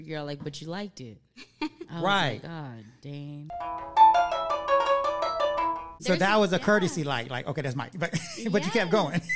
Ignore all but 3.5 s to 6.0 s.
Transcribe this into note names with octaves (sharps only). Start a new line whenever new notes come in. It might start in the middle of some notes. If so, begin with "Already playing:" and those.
Already playing: F5
E3
C#3
E3 A5
E3 F5
C#3 E5
E3 D5
E3 C#5
A#4
E3 C#5
E3 D5
A#3 E5
E3 D5
A#3 E4
E3